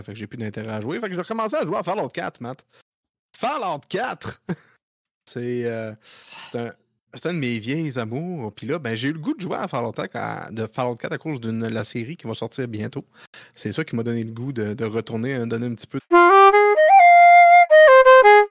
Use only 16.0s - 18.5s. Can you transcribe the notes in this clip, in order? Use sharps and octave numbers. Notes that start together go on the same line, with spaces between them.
F4
G4
G#4
D#5
G5
F5
D#5
C5
C5
G#4